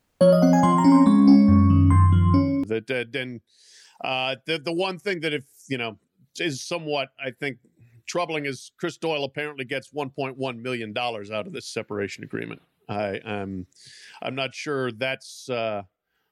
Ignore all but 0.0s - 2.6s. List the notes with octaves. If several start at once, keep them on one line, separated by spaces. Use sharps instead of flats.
F3 C#5
D#5
C4 F#5
G#5
F3 C6
A#5
C#4
C6
G#3 C#6
C#4
F#2
D#3
F#2 C6
F3
C#4